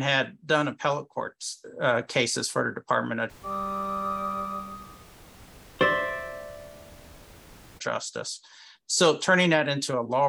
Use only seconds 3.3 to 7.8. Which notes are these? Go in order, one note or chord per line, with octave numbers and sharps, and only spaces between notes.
G3 D6 D#6
C5 D5 E5